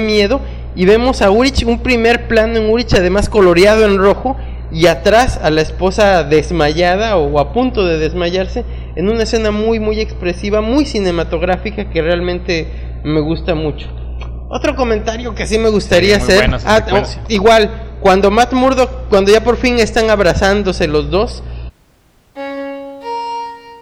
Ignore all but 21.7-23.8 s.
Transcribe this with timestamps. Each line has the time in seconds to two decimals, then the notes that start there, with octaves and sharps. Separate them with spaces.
22.36 C#4
23.02 A#4